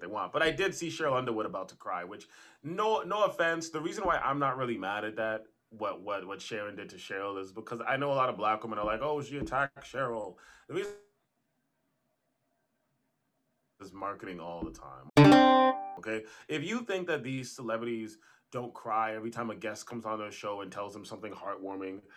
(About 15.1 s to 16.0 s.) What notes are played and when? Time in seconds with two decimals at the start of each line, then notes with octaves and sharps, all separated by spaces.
15.17 D3
15.24 G3
15.32 C4